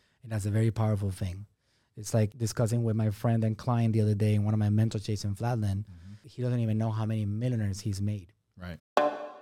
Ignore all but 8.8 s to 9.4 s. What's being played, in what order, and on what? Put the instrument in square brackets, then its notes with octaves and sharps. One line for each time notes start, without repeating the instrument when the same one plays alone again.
[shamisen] D3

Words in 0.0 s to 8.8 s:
And that's a very powerful thing. It's like discussing with my friend and client the other day, and one of my mentors, Jason Fladlien. Mm-hmm. He doesn't even know how many millionaires he's made Right.